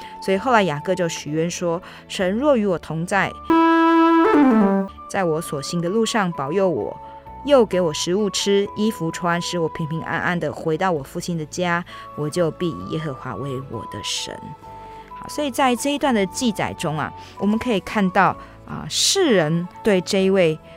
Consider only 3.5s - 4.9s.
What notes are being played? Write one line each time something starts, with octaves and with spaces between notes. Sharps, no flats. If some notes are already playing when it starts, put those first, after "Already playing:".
Already playing: E4
A4
D4
C4
A3
G3